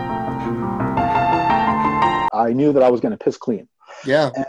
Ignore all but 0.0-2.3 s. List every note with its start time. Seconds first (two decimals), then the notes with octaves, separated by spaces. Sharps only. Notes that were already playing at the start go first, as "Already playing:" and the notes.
Already playing: C2 A#2 F3 G5 A#5
0.09 A3
0.27 C2
0.45 A#2
0.62 G3
0.80 C2
0.97 E2 F5 A5
1.15 C3 F5 A5
1.32 E3 F5 A5
1.49 A3 G5 A#5
1.67 D2 A5 C6
1.85 D3 A5 C6
2.02 F3 G5 A#5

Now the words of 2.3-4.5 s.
I knew that I was going to piss clean. Yeah.